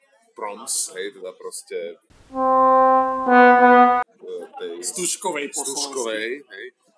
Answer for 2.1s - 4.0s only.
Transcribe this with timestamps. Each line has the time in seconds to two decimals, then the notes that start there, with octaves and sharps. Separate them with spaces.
2.33 C4
3.28 B3
3.61 B3